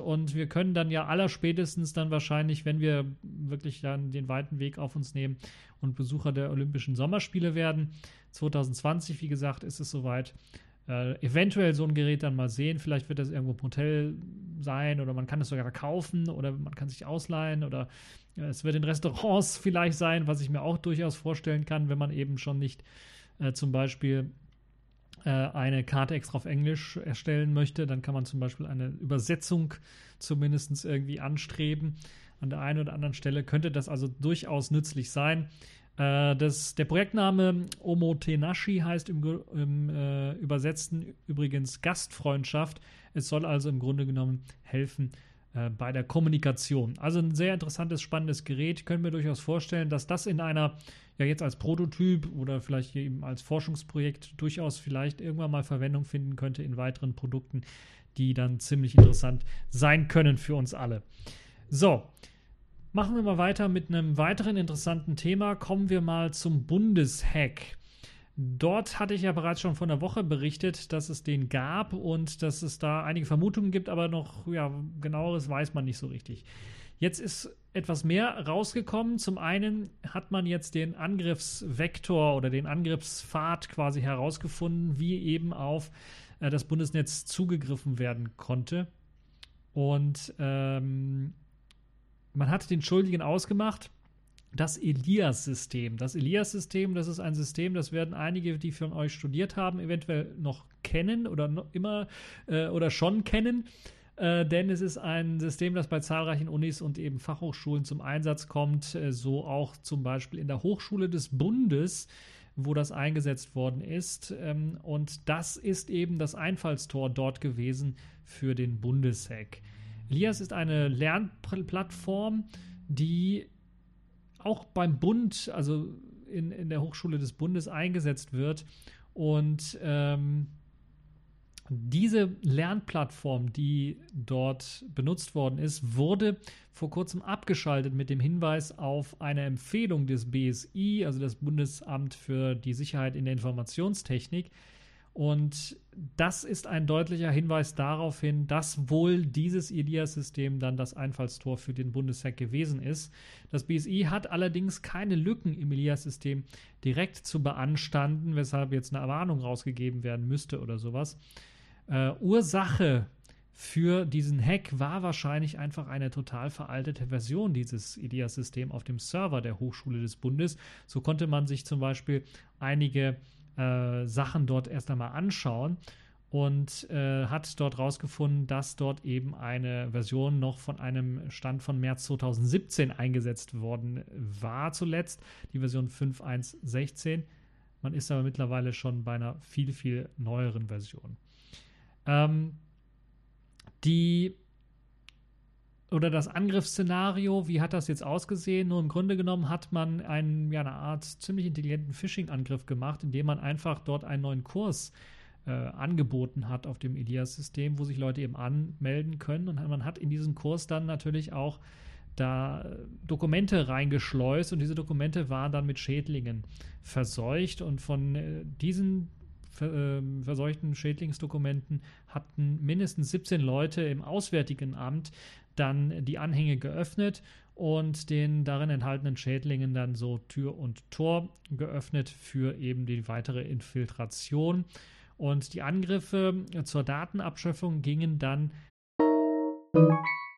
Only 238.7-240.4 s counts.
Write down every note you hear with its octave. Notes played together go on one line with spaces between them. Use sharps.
D#4 A#4 C#5 E5 A#5
D#3 E3 D#4 B4 D5 D#6
G#5 C#6
B5 C#6 B6 C#7